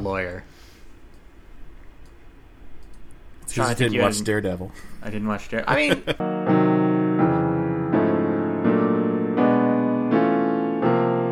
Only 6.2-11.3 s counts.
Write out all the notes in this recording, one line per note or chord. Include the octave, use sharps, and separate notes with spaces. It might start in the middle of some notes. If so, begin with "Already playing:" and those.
Already playing: D#3 F#3 A#3 D#4 F#4
C3 D#3 F#3
F2 C#3 E3
G#2 F3 A3 C#4 E4
A#2 F#3 A3 D4
B2 G#3 B3 D4
E3 A3 C#4 F4
C3 F3 A#3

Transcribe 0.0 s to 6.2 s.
lawyer. Because I you didn't you watch Daredevil. I didn't watch Dare. I mean,